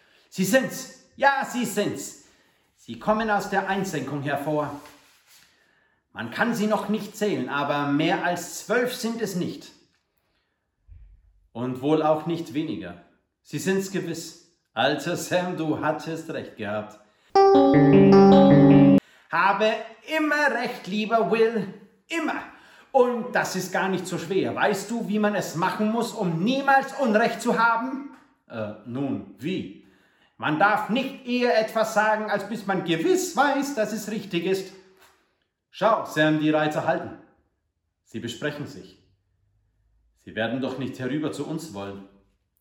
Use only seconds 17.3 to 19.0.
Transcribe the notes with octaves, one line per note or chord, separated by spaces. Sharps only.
G4
C#4
D3
G3
G4
C#4
D3
G3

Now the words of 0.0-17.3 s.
Sie sind's! Ja, Sie sind's! Sie kommen aus der Einsenkung hervor. Man kann sie noch nicht zählen, aber mehr als zwölf sind es nicht. Und wohl auch nicht weniger. Sie sind's gewiss. Alter Sam, du hattest recht gehabt.